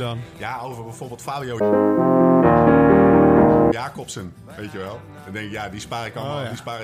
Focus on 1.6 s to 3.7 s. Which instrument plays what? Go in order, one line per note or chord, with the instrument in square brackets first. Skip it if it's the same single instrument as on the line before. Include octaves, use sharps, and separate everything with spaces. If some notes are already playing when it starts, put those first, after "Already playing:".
Already playing: [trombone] G#2 [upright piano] D#4
[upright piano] C4
[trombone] C3 [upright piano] F3
[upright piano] F3
[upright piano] D#2 [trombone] A#2
[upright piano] C#4
G3
D#3
C#2